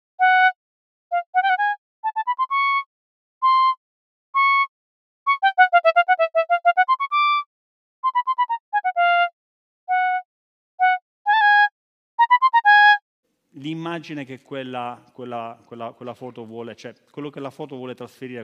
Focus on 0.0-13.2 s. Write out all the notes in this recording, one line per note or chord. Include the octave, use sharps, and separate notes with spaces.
F#5
F5
F#5
G5
F#5
G#5
A5
A5
B5
C6
C#6
C6
C#6
C#6
G5
F#5
F5
E5
F5
F#5
E5
E5
F5
F5
F#5
C6
C#6
D6
C6
B5
C6
B5
A#5
G#5
F#5
F5
F#5
F#5
G#5
A5
G#5
A#5
B5
C6
A#5
G#5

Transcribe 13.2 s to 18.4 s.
l'immagine che quella, quella, quella, quella, foto vuole, cioè quello che la foto vuole trasferire